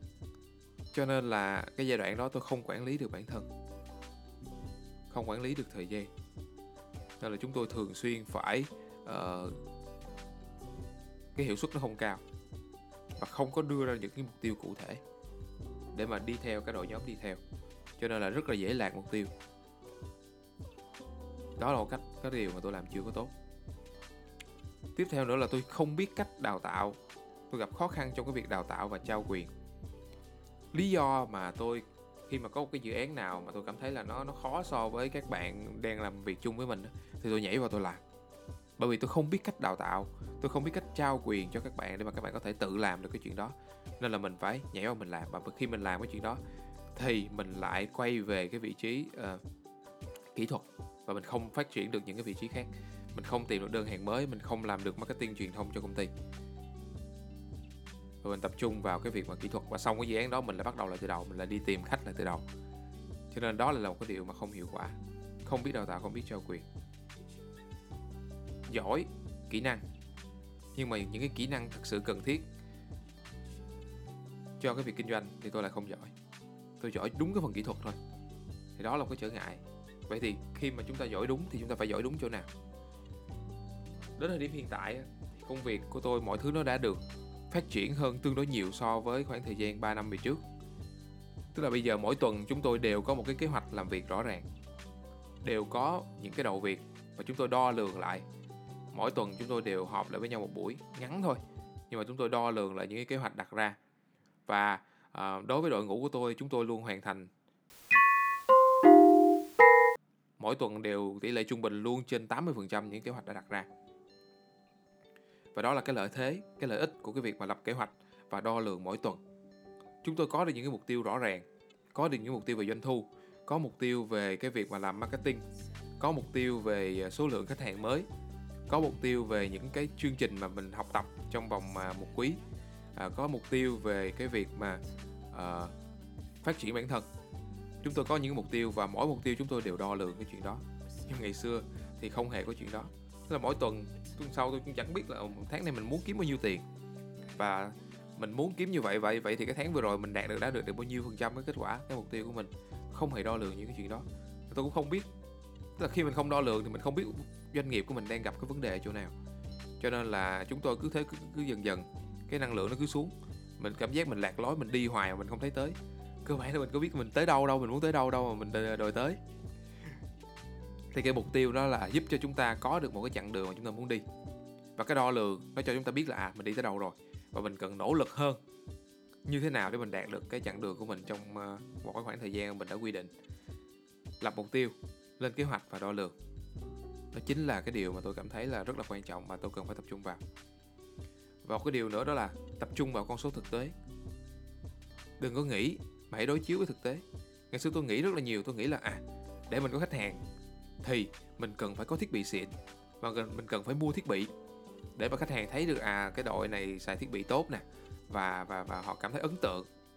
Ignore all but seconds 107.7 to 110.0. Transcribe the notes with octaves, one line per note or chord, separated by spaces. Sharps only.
C#6 A6 B6 D#7
C5 C6
D#4 F4 G4 F5
A#4 B4 G#5 B5 A#6 C7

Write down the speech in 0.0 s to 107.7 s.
Cho nên là cái giai đoạn đó tôi không quản lý được bản thân không quản lý được thời gian. Nên là chúng tôi thường xuyên phải uh, cái hiệu suất nó không cao và không có đưa ra những cái mục tiêu cụ thể để mà đi theo cái đội nhóm đi theo. Cho nên là rất là dễ lạc mục tiêu. Đó là một cách cái điều mà tôi làm chưa có tốt. Tiếp theo nữa là tôi không biết cách đào tạo. Tôi gặp khó khăn trong cái việc đào tạo và trao quyền. Lý do mà tôi khi mà có một cái dự án nào mà tôi cảm thấy là nó nó khó so với các bạn đang làm việc chung với mình thì tôi nhảy vào tôi làm. Bởi vì tôi không biết cách đào tạo tôi không biết cách trao quyền cho các bạn để mà các bạn có thể tự làm được cái chuyện đó. Nên là mình phải nhảy vào mình làm và khi mình làm cái chuyện đó thì mình lại quay về cái vị trí uh, kỹ thuật và mình không phát triển được những cái vị trí khác. Mình không tìm được đơn hàng mới mình không làm được marketing truyền thông cho công ty và mình tập trung vào cái việc mà kỹ thuật. Và xong cái dự án đó, mình lại bắt đầu lại từ đầu, mình lại đi tìm khách lại từ đầu. Cho nên đó là một cái điều mà không hiệu quả. Không biết đào tạo, không biết trao quyền. Giỏi kỹ năng. Nhưng mà những cái kỹ năng thực sự cần thiết cho cái việc kinh doanh thì tôi lại không giỏi. Tôi giỏi đúng cái phần kỹ thuật thôi. Thì đó là một cái trở ngại. Vậy thì khi mà chúng ta giỏi đúng thì chúng ta phải giỏi đúng chỗ nào? Đến thời điểm hiện tại thì công việc của tôi, mọi thứ nó đã được phát triển hơn tương đối nhiều so với khoảng thời gian 3 năm về trước. Tức là bây giờ mỗi tuần chúng tôi đều có một cái kế hoạch làm việc rõ ràng. Đều có những cái đầu việc và chúng tôi đo lường lại. Mỗi tuần chúng tôi đều họp lại với nhau một buổi ngắn thôi. Nhưng mà chúng tôi đo lường lại những cái kế hoạch đặt ra. Và à, đối với đội ngũ của tôi chúng tôi luôn hoàn thành.